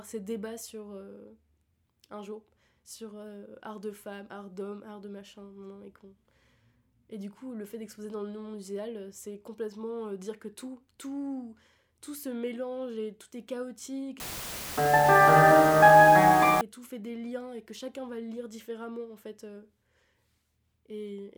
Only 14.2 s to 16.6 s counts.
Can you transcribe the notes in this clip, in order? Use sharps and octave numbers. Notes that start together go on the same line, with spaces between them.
D3
A5
G4
D#3
D#4
G#5
F#3
D6